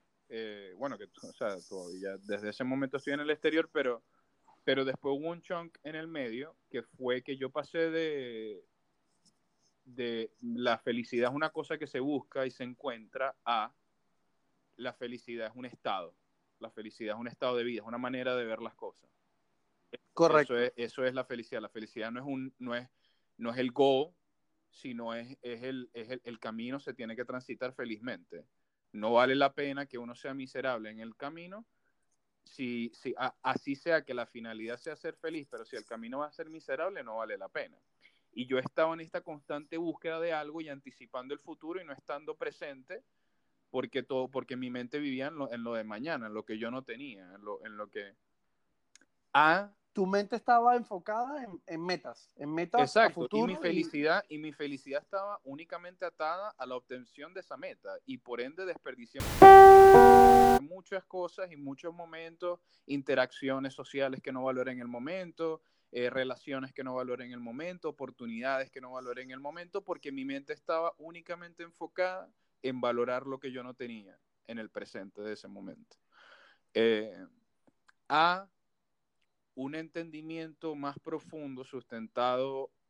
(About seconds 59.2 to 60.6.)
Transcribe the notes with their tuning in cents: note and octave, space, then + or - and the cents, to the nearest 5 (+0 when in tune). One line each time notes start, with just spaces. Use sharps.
G4 -20
B3 -40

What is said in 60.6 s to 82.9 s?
muchas cosas y muchos momentos, interacciones sociales que no valoré en el momento, eh, relaciones que no valoré en el momento, oportunidades que no valoré en el momento porque mi mente estaba únicamente enfocada en valorar lo que yo no tenía en el presente de ese momento. Eh, a un entendimiento más profundo, sustentado